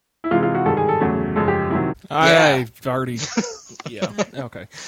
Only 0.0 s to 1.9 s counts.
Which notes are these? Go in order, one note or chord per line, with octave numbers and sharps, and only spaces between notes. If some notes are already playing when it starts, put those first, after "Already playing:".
E4
C3 E3 G#3 F4
F4
F#4
G#2 D#3 G3 A4
G#4
A4
E2 C#3 F#3 A3
F#2 C#3 F3 G#3 A4
G4
C3 D#3 F#3 E4